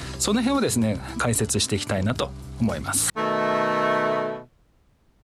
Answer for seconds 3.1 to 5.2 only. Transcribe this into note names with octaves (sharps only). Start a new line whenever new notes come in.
B2 D#3 A3